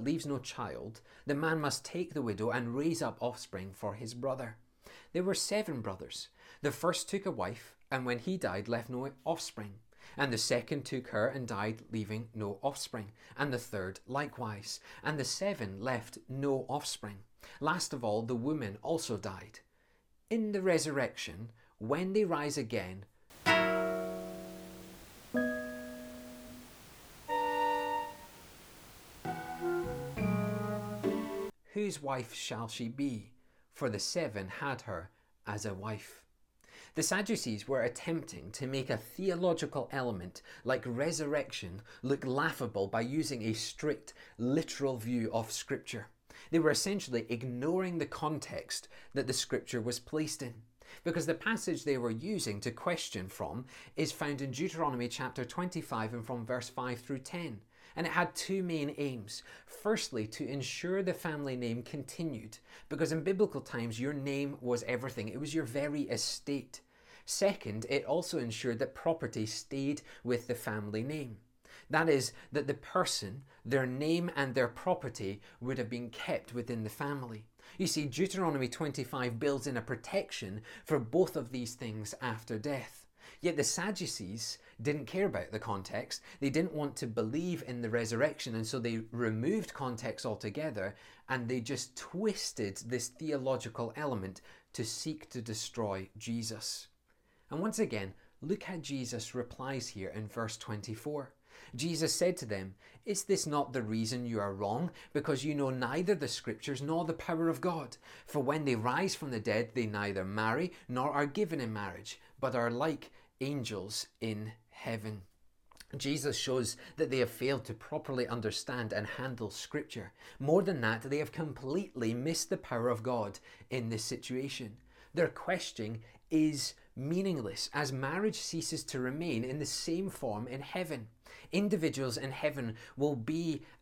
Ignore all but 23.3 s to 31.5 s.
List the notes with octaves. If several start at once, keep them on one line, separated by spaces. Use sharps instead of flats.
F#3 E4 F#4 A#4
B3 D#5 G#6
D4 B4 A#5
E2 F#5
F4
C#3 B4
A#2 F#3 G#3 A3 D7
G3 A3 D4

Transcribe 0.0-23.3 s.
leaves no child, the man must take the widow and raise up offspring for his brother. There were seven brothers. The first took a wife, and when he died, left no offspring. And the second took her and died, leaving no offspring. And the third likewise. And the seven left no offspring. Last of all, the woman also died. In the resurrection, when they rise again,